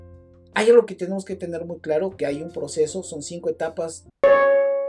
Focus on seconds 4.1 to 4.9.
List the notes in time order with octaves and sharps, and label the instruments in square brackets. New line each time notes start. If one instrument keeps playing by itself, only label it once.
[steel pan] C#5